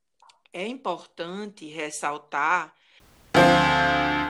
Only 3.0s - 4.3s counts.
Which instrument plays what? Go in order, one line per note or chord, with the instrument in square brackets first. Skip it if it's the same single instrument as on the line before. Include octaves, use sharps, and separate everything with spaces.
[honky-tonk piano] D2 F3 C4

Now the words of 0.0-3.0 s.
É importante ressaltar